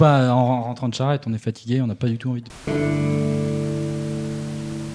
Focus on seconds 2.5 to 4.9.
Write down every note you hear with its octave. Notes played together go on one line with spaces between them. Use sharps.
G2 D3 A3 E4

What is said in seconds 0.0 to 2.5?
pas en rentrant de charrette, on est fatigué, on n'a pas du tout envie de